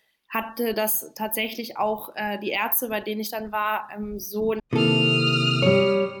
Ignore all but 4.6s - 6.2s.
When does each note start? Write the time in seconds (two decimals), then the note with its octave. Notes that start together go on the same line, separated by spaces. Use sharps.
4.73 C3 D#3 A#3 E4 A4 D#6 F6
5.62 G3 C#5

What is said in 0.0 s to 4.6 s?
hatte das tatsächlich auch äh, die Ärzte, bei denen ich dann war, ähm, so in